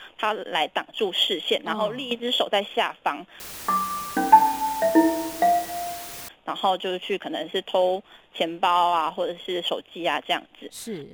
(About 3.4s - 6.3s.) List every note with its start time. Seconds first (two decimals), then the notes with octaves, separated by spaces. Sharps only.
3.68 D6
4.17 C#4
4.32 A5
4.82 E5
4.95 E4
5.42 F5